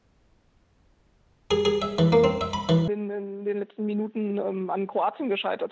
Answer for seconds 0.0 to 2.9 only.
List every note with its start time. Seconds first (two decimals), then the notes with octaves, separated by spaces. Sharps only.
1.51 G#4
1.65 G#4
1.82 E5
1.98 E3
2.12 A#3
2.24 C4
2.41 E5
2.53 B5
2.69 E3